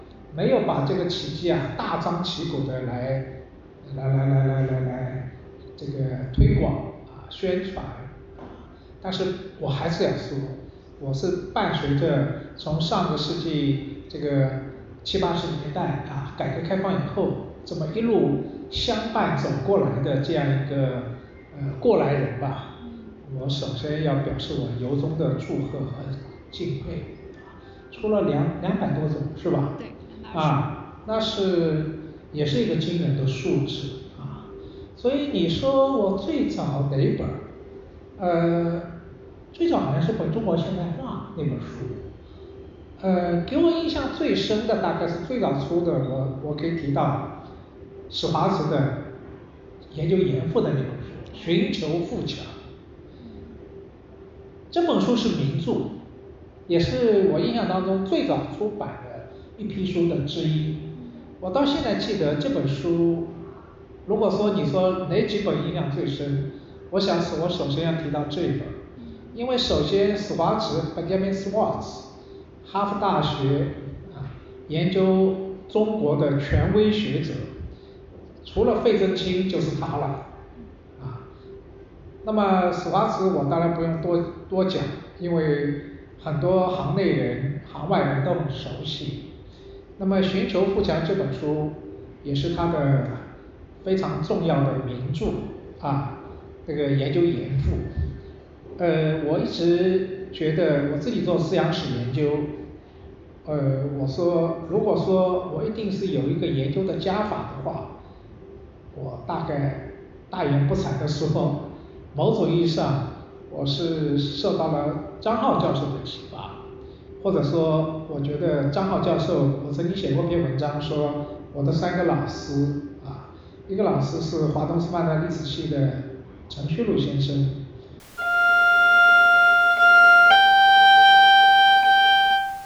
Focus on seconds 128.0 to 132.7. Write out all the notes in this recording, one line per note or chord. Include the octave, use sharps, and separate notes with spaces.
F5
F5
G5
G5